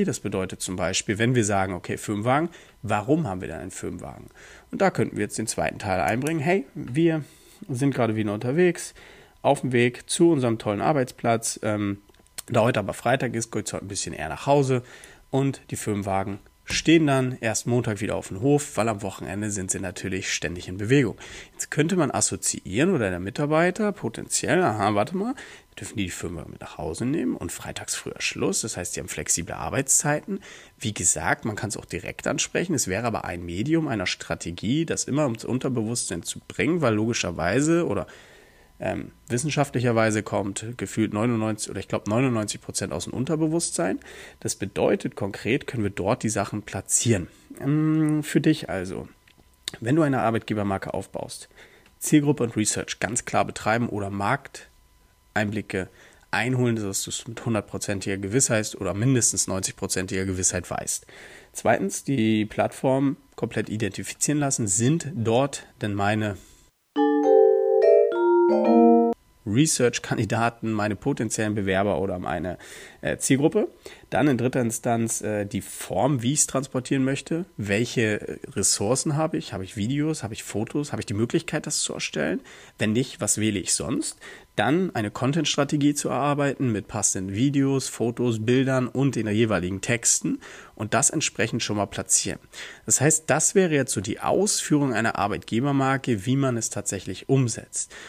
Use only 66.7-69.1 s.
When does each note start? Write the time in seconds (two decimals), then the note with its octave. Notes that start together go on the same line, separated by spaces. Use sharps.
66.96 D4 A4 G#5
67.23 G4 A4 C5 G5
67.82 G#4 A#4 D5 E5
68.12 F4 A#5
68.49 A3 C5 D5 D#5 G5
68.65 A#3 E4 A#4 F5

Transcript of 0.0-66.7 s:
Das bedeutet zum Beispiel, wenn wir sagen, okay, Firmenwagen, warum haben wir denn einen Firmenwagen? Und da könnten wir jetzt den zweiten Teil einbringen. Hey, wir sind gerade wieder unterwegs, auf dem Weg zu unserem tollen Arbeitsplatz. Ähm, da heute aber Freitag ist, geht es heute ein bisschen eher nach Hause und die Firmenwagen stehen dann erst Montag wieder auf dem Hof, weil am Wochenende sind sie natürlich ständig in Bewegung. Jetzt könnte man assoziieren oder der Mitarbeiter potenziell, aha, warte mal, dürfen die die Firma mit nach Hause nehmen und freitags früher Schluss. Das heißt, die haben flexible Arbeitszeiten. Wie gesagt, man kann es auch direkt ansprechen. Es wäre aber ein Medium einer Strategie, das immer ums Unterbewusstsein zu bringen, weil logischerweise oder ähm, wissenschaftlicherweise kommt gefühlt 99 oder ich glaube 99 Prozent aus dem Unterbewusstsein. Das bedeutet konkret, können wir dort die Sachen platzieren. Ähm, für dich also, wenn du eine Arbeitgebermarke aufbaust, Zielgruppe und Research ganz klar betreiben oder Markteinblicke einholen, dass du es mit hundertprozentiger Gewissheit oder mindestens 90-prozentiger Gewissheit weißt. Zweitens, die Plattform komplett identifizieren lassen. Sind dort denn meine